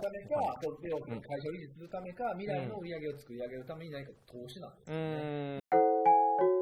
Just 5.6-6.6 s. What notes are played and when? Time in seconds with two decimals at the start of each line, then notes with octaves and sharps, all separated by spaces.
5.72 E4 A4 C5 F#5
6.06 G#5
6.39 F#4 C#5